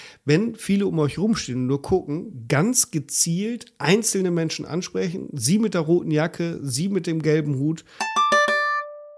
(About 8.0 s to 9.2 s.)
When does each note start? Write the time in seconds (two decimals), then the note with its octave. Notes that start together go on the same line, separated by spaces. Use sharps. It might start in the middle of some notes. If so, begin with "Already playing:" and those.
8.01 A5
8.16 D6
8.32 D5
8.48 D5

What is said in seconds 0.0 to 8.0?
Wenn viele um euch rumstehen und nur gucken, ganz gezielt einzelne Menschen ansprechen, Sie mit der roten Jacke, Sie mit dem gelben Hut,